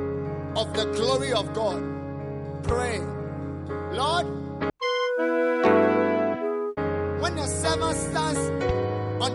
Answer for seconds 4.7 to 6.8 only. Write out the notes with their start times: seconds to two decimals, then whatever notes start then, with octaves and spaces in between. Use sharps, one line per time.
4.82 B4 C6
5.19 B3 E4
5.64 G2 A3 F#4
6.41 G#4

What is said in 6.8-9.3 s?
when the servant stands on